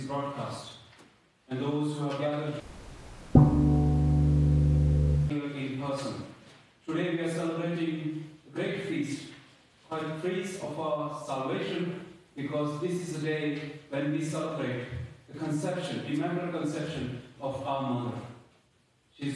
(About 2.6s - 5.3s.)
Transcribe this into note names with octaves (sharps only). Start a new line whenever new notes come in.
D2 D3 B3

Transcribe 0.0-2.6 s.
broadcast and those who are gathered